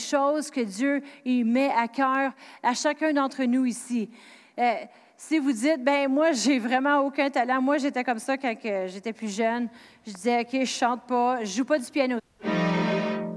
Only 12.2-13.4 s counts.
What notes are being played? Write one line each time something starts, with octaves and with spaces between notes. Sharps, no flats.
F3 G3 A3 D#4